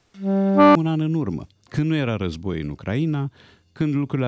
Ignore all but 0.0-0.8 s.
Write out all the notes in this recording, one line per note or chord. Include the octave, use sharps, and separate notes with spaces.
G3
D4